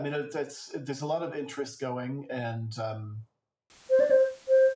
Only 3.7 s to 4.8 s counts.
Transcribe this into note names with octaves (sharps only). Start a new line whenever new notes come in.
C5
D5
C5
C5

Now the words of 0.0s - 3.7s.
mean, it's, it's, there's a lot of interest going, and um,